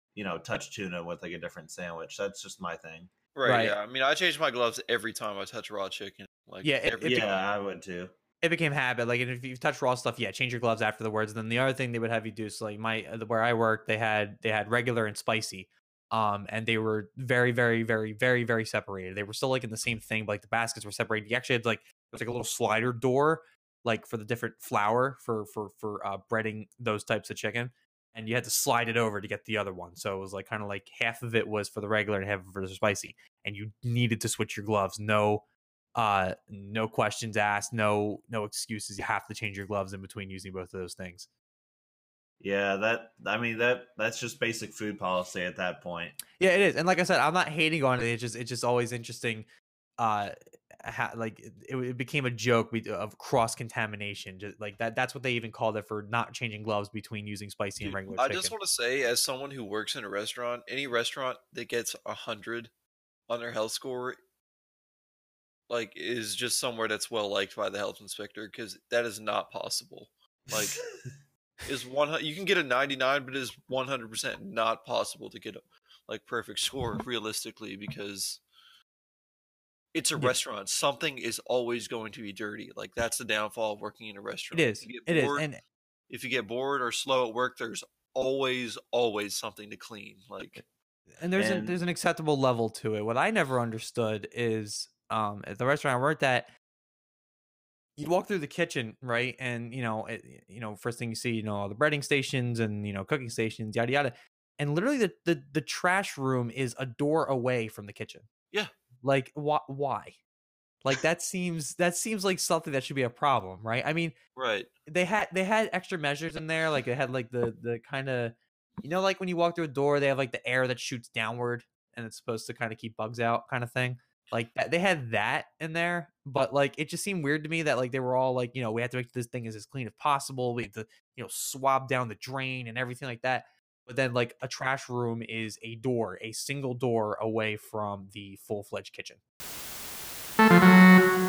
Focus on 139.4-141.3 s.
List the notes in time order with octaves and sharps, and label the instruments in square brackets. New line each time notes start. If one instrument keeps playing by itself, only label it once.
[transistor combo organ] A3
F3
F#3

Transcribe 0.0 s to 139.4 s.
you know touch tuna with like a different sandwich. That's just my thing. Right, Right. Yeah. I mean, I change my gloves every time I touch raw chicken. Like Yeah, it- every it- yeah, I would too. it became habit. Like, if you touch raw stuff, yeah, change your gloves afterwards. Then the other thing they would have you do so like my uh, where I worked, they had they had regular and spicy, um, and they were very, very, very, very, very separated. They were still like in the same thing, but like the baskets were separated. You actually had like there was like a little slider door, like for the different flour for for for uh, breading those types of chicken. And you had to slide it over to get the other one. So it was like kind of like half of it was for the regular and half of it was for the spicy. And you needed to switch your gloves. No, uh no questions asked no no excuses you have to change your gloves in between using both of those things Yeah, that I mean that that's just basic food policy at that point. yeah it is and like i said i'm not hating on it it's just it's just always interesting uh ha- like it, it became a joke we- of cross contamination just like that that's what they even called it for not changing gloves between using spicy and Dude, regular I chicken just want to say, as someone who works in a restaurant, any restaurant that gets a hundred on their health score, like, is just somewhere that's well liked by the health inspector because that is not possible. Like, is one you can get a ninety nine, but it is one hundred percent not possible to get a like perfect score realistically because it's a Yeah. restaurant. Something is always going to be dirty. Like that's the downfall of working in a restaurant. it is If you get it is bored- and if you get bored or slow at work, there's always, always something to clean. Like, and there's an And- there's an acceptable level to it. What I never understood is um at the restaurant I worked at, you'd walk through the kitchen, right? And you know, it, you know, first thing you see, you know, all the breading stations and you know, cooking stations, yada yada. And literally, the the, the trash room is a door away from the kitchen. Yeah. Like wh- why? Like that seems that seems like something that should be a problem, right? I mean, right. they had they had extra measures in there like they had like the the kind of you know like when you walk through a door they have like the air that shoots downward and it's supposed to kind of keep bugs out kind of thing like that, they had that in there but like it just seemed weird to me that like they were all like you know we have to make this thing as, as clean as possible we have to you know swab down the drain and everything like that but then, like, a trash room is a door, a single door away from the full fledged kitchen.